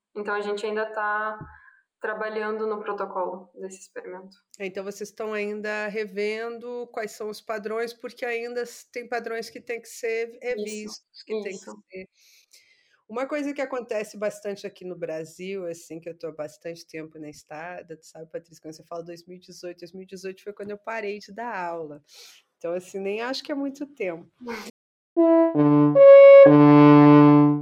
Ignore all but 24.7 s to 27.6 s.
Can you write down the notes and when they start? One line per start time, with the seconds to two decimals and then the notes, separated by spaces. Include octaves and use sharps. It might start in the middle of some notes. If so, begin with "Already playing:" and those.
25.18 E4
25.55 D3
25.96 C#5
26.46 D3